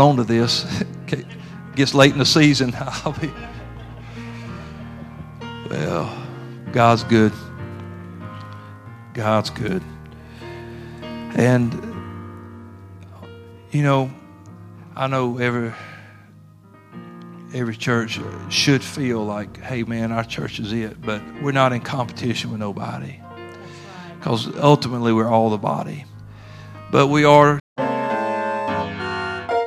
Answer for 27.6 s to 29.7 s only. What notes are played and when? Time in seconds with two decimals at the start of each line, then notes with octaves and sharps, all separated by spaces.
27.78 C3 G#3 A#3 C#5 A5
28.10 A2
28.68 E2 G2
28.99 F#4 F6
29.49 A#4 F5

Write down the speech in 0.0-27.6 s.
on to this. Gets late in the season, I'll be. Well, God's good. God's good, and you know I know every every church should feel like, hey man, our church is it, but we're not in competition with nobody. Because ultimately we're all the body. But we are